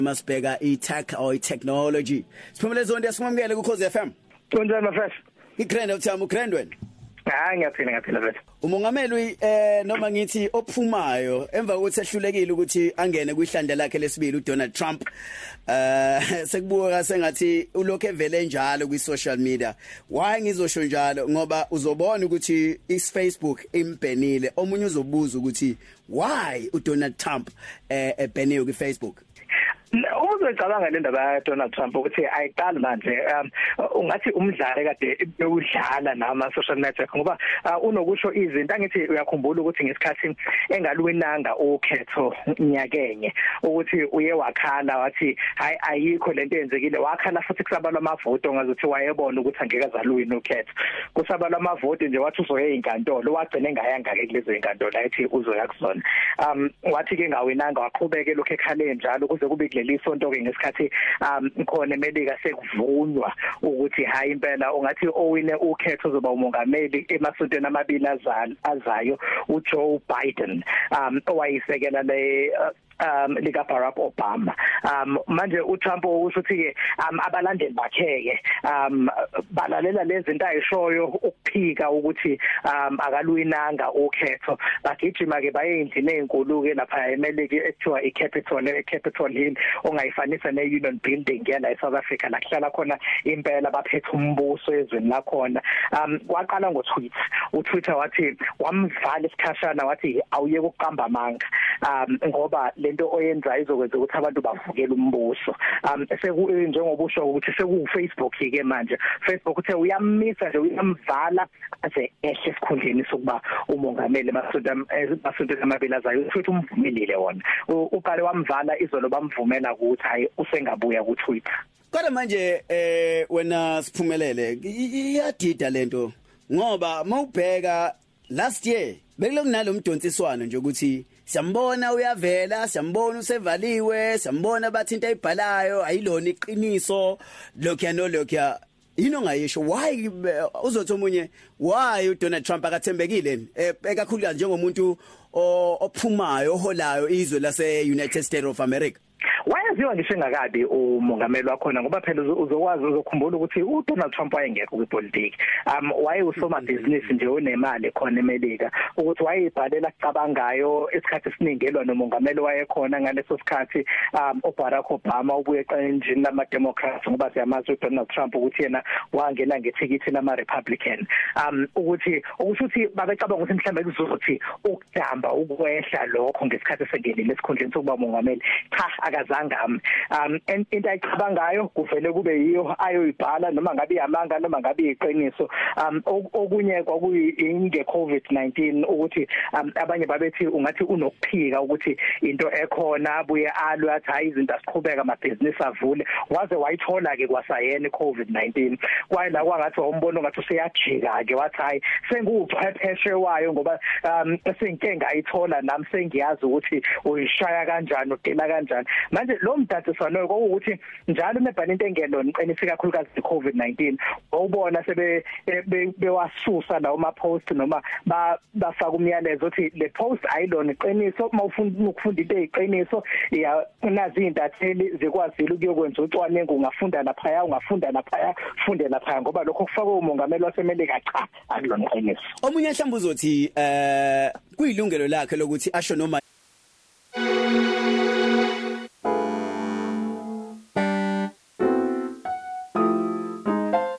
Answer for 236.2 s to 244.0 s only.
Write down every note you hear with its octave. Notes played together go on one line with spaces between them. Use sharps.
A#3 F#4 G#4 B4 F#5
G2 A3 F4 G#4 B4
G3 D4
B3 C4 E4 F#4 A4
F#5
F3 A3 E4 G4 A4 D#6
G#3 D#4
C5 F5 A5